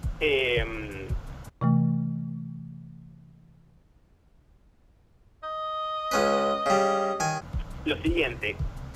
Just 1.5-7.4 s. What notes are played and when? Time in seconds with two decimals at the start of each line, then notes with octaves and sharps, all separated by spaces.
1.61 C3 E3 A3
5.43 D#5
6.11 C#2 C#4 B4
6.66 C#3 G3
7.20 D#3 G#5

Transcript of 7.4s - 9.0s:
lo siguiente,